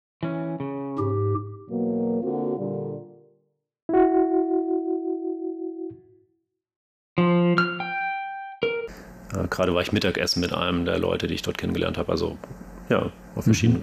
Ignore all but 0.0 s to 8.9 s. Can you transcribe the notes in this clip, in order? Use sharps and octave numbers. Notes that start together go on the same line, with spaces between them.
E3 C#4
C#3
G#2 G4
E2 B2 F#3 A#3
D3 A#3 C4 F4 F#4
A#2 D3 G3
E4 F#4
F3
F6
G5
A#4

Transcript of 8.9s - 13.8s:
Äh, gerade war ich Mittagessen mit einem der Leute, die ich dort kennengelernt habe. Also ja, auf verschiedenen mhm.